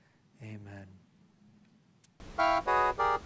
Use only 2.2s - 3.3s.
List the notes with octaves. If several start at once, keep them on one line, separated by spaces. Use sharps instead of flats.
E4 E5 F5 G5 C#6 F6
F#4 G#4 B4 C#5 D#5
G4 G#4 A#4 D5